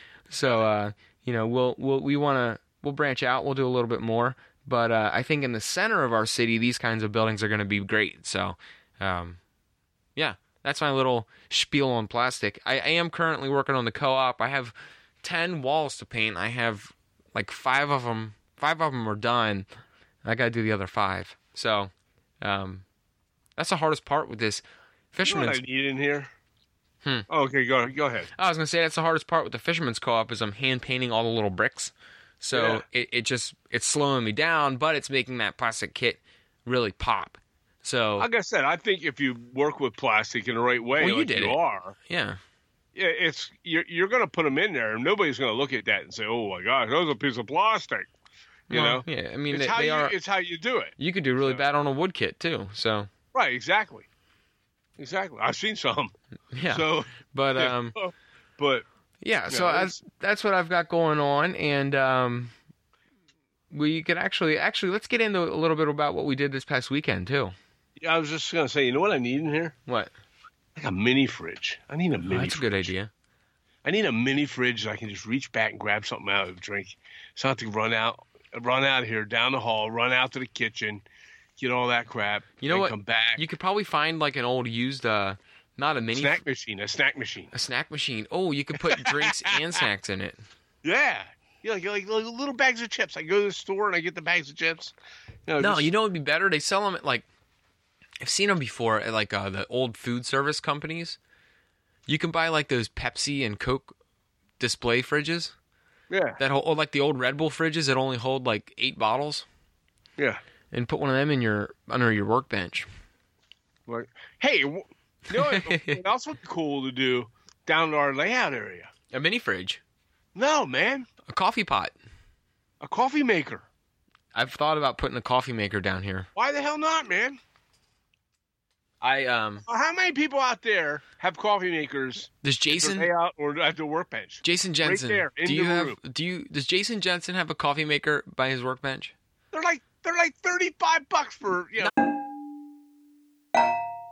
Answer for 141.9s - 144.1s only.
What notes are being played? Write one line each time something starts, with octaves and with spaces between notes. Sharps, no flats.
D4
F5 A#5